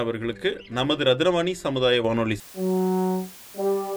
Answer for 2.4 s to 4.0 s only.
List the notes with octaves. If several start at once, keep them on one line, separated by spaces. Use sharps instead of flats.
F#3
G3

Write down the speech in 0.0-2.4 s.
அவர்களுக்கு நமது ரத்னவாணி சமுதாய வானொலி